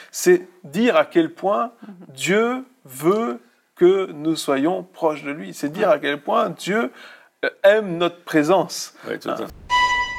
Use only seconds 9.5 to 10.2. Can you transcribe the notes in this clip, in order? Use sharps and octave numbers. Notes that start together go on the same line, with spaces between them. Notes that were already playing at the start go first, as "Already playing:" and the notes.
B5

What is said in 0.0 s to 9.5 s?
C'est dire à quel point Dieu veut que nous soyons proches de lui. C'est dire à quel point Dieu euh, aime notre présence. Ouais, tout à Hein, fait.